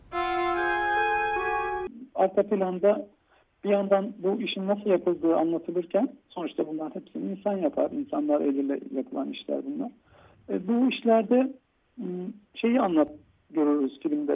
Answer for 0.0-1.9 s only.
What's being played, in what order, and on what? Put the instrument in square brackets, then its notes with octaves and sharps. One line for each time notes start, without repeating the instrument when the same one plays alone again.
[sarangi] F4 [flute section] F5 F#5 E6
[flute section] G#4 C5 G6 [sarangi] G#5
[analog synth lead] A4
[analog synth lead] F#4 [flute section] G4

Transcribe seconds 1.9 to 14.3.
arka planda bir yandan bu işin nasıl yapıldığı anlatılırken sonuçta bunlar hepsini insan yapar. İnsanlar eliyle yapılan işler bunlar. E, bu işlerde şeyi anlat görürüz filmde.